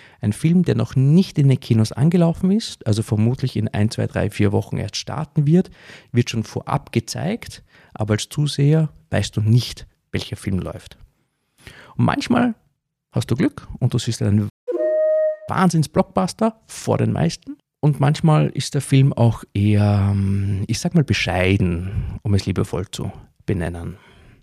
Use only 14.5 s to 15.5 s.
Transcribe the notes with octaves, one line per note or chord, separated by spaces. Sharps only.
B4
F4
D#5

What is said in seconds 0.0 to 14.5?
Ein Film, der noch nicht in den Kinos angelaufen ist, also vermutlich in ein, zwei, drei, vier Wochen erst starten wird, wird schon vorab gezeigt, aber als Zuseher weißt du nicht, welcher Film läuft. Und manchmal hast du Glück und du siehst einen